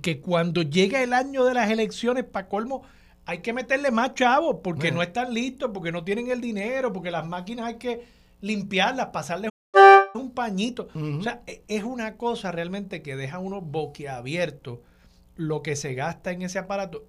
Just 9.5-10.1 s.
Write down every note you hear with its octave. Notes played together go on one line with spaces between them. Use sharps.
G4 D5 G5